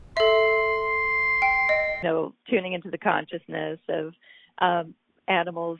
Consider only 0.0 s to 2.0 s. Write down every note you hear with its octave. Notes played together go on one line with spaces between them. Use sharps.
A4 E5 C6
G5
D#5